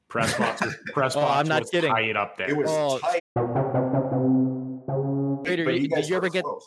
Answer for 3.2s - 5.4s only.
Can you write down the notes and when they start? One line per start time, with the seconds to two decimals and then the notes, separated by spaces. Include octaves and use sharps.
3.36 B2
3.55 C#3
3.74 C3
3.93 C#3
4.12 C3
4.88 C#3